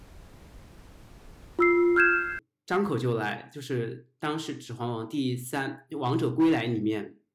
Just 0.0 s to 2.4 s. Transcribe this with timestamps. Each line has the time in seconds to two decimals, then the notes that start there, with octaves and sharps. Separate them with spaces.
1.59 F4 E6 C7
1.96 F6 G6 G#6 E7